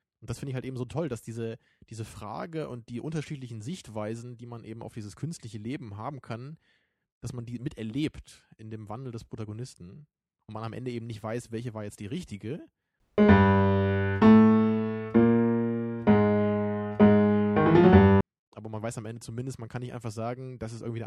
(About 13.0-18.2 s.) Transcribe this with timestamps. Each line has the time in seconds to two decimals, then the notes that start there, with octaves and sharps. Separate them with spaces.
13.18 G#3
13.29 G2 G3
14.21 A2 A3
15.14 A#2 A#3
16.07 G#2 G#3
17.00 G#2 G#3
17.56 D#3
17.66 E3
17.75 F3
17.83 F#3
17.93 G2 G3